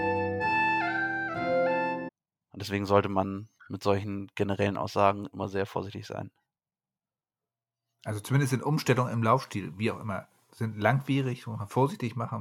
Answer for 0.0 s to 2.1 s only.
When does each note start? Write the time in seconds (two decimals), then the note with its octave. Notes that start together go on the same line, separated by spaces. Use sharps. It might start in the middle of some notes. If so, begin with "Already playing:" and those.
Already playing: G2 E3 B3 A5
0.40 E2 B2 G3 A5
0.81 F5
0.88 G5
1.29 E5
1.34 E2 C3 F3 F5
1.66 A5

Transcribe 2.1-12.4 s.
Und deswegen sollte man mit solchen generellen Aussagen immer sehr vorsichtig sein. Also zumindest in Umstellungen im Laufstil, wie auch immer, sind langwierig und vorsichtig machen.